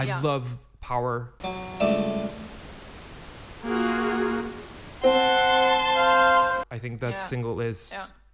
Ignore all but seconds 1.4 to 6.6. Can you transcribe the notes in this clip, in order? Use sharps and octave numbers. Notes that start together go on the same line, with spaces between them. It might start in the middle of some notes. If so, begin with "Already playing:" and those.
F#3
C#2 G2 G3 A3 E5 A5
A#3 F4 F#4 G#4
C4 F#5 A5 C6
C5 F5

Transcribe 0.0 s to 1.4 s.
I Yeah. love Power.